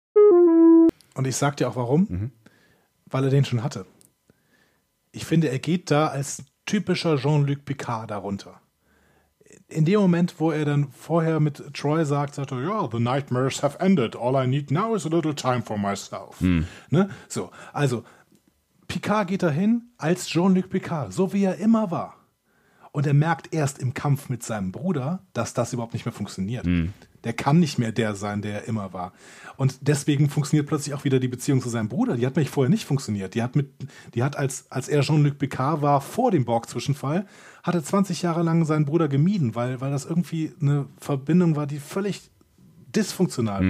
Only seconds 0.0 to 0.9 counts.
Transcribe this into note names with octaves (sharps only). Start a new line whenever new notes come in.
G#4
F4
E4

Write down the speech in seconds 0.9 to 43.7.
und ich sag dir auch warum. Weil er den schon hatte. Ich finde, er geht da als typischer Jean-Luc Picard darunter. In dem Moment, wo er dann vorher mit Troy sagt, sagt er, ja, the nightmares have ended. All I need now is a little time for myself. Ne? So, also, Picard geht dahin als Jean-Luc Picard, so wie er immer war. Und er merkt erst im Kampf mit seinem Bruder, dass das überhaupt nicht mehr funktioniert. Der kann nicht mehr der sein, der er immer war. Und deswegen funktioniert plötzlich auch wieder die Beziehung zu seinem Bruder. Die hat nämlich vorher nicht funktioniert. Die hat mit, die hat als, als er Jean-Luc Picard war vor dem Borg-Zwischenfall, hatte 20 Jahre lang seinen Bruder gemieden, weil, weil das irgendwie eine Verbindung war, die völlig dysfunktional